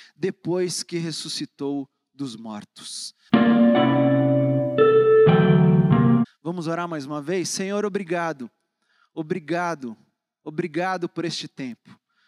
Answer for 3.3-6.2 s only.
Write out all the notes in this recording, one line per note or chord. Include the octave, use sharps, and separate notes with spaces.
A#3 F4 D5
C3 F#3 C#4 E4 D5 F#5
A4
D2 E3 F#3 G5
C3 A#3